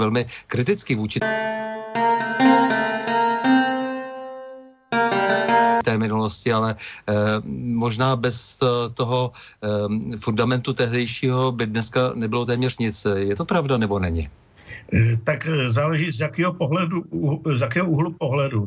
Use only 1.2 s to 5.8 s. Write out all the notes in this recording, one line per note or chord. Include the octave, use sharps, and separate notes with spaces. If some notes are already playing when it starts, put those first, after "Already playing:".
A3
A#3
A3
C4
A#3
A3
A#3
C4
A#3
G3
A3
A#3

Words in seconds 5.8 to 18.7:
té minulosti, ale eh, možná bez toho fundamentu tehdejšího by dneska nebylo téměř nic. Je to pravda nebo není? Tak záleží z jakého, pohledu, z jakého úhlu pohledu.